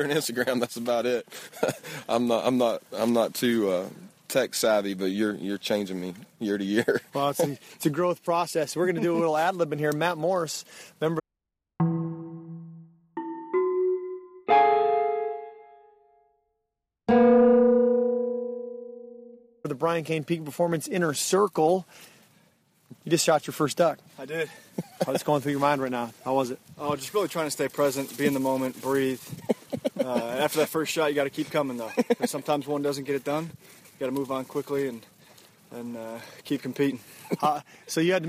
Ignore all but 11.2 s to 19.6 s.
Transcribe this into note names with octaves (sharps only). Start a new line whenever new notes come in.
E3
E4
F#4
G#4 A4 F5 F#5 G#5
A#3 B3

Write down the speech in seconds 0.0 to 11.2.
and Instagram. That's about it. I'm not I'm not I'm not too uh, tech savvy, but you're you're changing me year to year. well, it's a, it's a growth process. We're going to do a little ad lib in here. Matt Morris, member